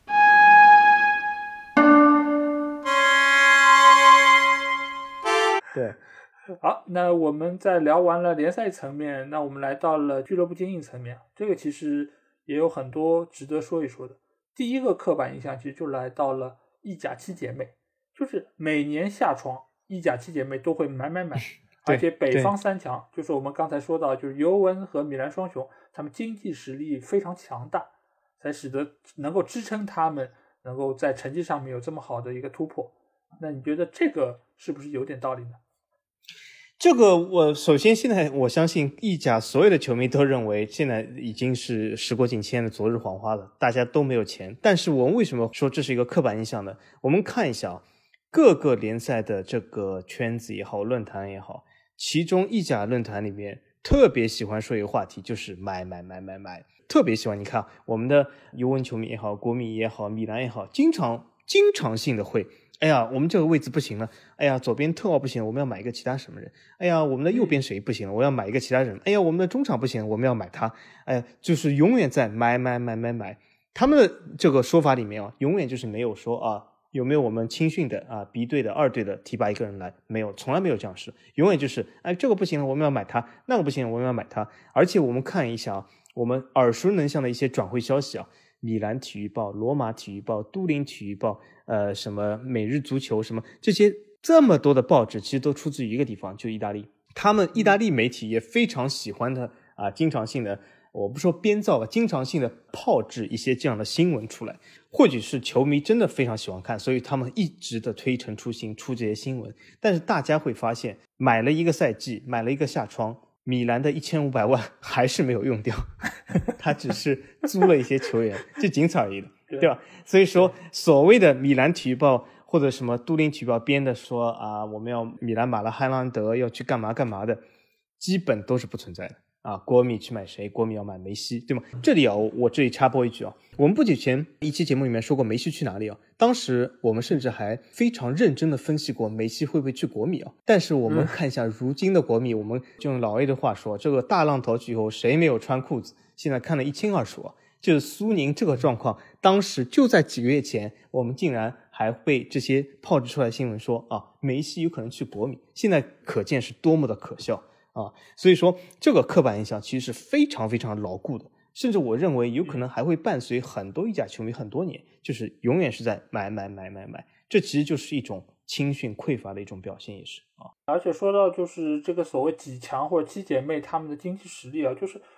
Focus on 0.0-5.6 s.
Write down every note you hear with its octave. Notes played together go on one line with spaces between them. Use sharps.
G#5
D4
C#4 C6
F4 G4 A4